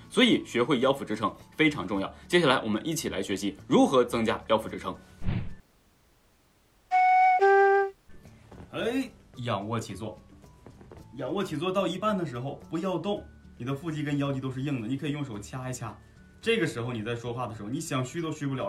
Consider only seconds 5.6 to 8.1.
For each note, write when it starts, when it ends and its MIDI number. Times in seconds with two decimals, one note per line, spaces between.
6.92 7.39 78
7.40 7.83 67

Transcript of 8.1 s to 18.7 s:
哎，仰卧起坐。仰卧起坐到一半的时候不要动，你的腹肌跟腰肌都是硬的，你可以用手掐一掐。这个时候你在说话的时候，你想虚都虚不了。